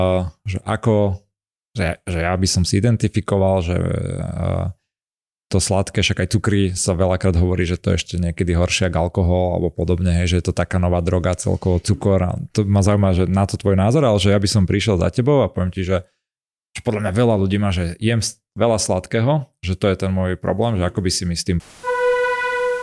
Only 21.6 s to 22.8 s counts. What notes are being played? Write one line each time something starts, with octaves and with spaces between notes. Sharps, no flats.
B4